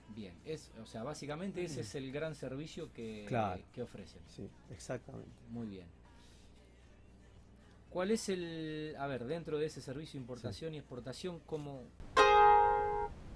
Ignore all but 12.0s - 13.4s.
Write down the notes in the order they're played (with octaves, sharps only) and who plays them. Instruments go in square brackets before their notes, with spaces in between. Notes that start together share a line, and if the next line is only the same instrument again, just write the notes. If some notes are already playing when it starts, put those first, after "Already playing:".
[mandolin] G#4 A#4 C5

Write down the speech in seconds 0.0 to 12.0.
Bien, es, o sea, básicamente ese es el gran servicio que, Claro. que ofrecen. Sí, exactamente. Muy bien. ¿Cuál es el, a ver, dentro de ese servicio de importación y exportación, cómo,